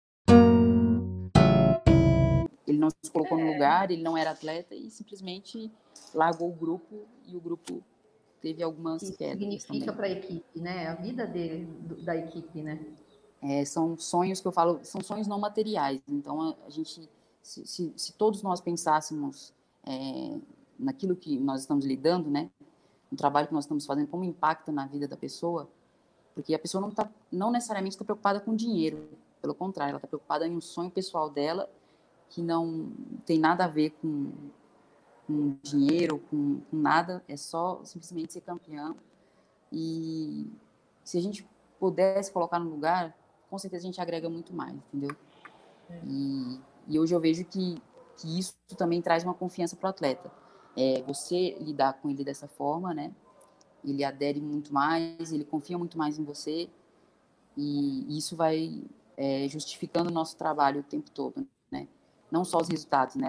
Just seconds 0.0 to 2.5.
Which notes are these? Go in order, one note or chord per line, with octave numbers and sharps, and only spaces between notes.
F#2 A2 A#3 A#5
A1 C#3 F#3 F4 E5
F#1 C2 D#3 E4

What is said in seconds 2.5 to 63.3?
Ele não se colocou é. no lugar, ele não era atleta e simplesmente largou o grupo e o grupo teve algumas que quedas. Significa para a equipe, né? A vida dele, da equipe, né? É, são sonhos que eu falo, são sonhos não materiais. Então a, a gente, se, se, se todos nós pensássemos é, naquilo que nós estamos lidando, né? No trabalho que nós estamos fazendo, como impacta na vida da pessoa, porque a pessoa não tá, não necessariamente está preocupada com dinheiro, pelo contrário, ela está preocupada em um sonho pessoal dela que não tem nada a ver com, com dinheiro, com, com nada, é só simplesmente ser campeão. E se a gente pudesse colocar no lugar, com certeza a gente agrega muito mais, entendeu? É. E, e hoje eu vejo que que isso também traz uma confiança para o atleta. É, você lidar com ele dessa forma, né? Ele adere muito mais, ele confia muito mais em você e isso vai é, justificando o nosso trabalho o tempo todo, né? Não só os resultados, né?